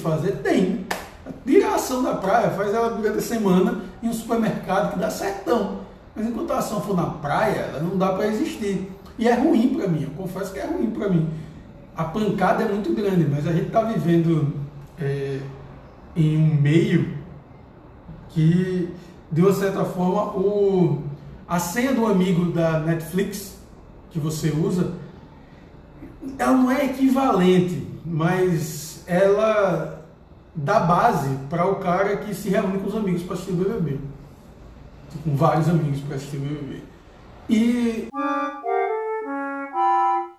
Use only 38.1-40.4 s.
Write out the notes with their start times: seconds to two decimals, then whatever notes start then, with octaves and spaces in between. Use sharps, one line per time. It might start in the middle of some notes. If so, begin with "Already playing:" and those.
38.14 C#4 D4 G#5 D6
38.63 G4 A#4 F5 F#5
38.87 A4
39.24 C#4
39.73 F4 G5 B5 E6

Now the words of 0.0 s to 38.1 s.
fazer? Tem. Tira a ação da praia, faz ela durante a semana em um supermercado que dá certão. Mas enquanto a ação for na praia, ela não dá para existir. E é ruim para mim, eu confesso que é ruim para mim. A pancada é muito grande, mas a gente está vivendo é, em um meio que, de uma certa forma, o, a senha do amigo da Netflix que você usa, ela não é equivalente, mas ela dá base para o cara que se reúne com os amigos para assistir o BBB. Com vários amigos para assistir o BBB. E